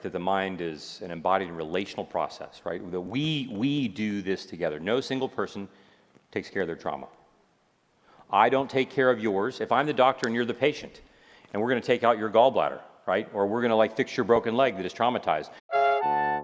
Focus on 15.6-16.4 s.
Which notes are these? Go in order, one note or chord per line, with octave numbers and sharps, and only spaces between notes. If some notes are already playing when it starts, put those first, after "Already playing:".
G#4 C#5 E5 F5
D2 F#5 A5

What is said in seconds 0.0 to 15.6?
That the mind is an embodied relational process, right? That we, we do this together. No single person takes care of their trauma. I don't take care of yours. If I'm the doctor and you're the patient, and we're going to take out your gallbladder, right? Or we're going to like fix your broken leg that is traumatized.